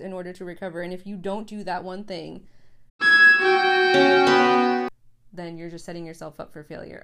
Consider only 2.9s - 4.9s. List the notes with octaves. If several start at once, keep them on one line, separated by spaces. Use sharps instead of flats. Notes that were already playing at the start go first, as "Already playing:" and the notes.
E6 G#6
F#4 G5
C#4
B3 B4 C6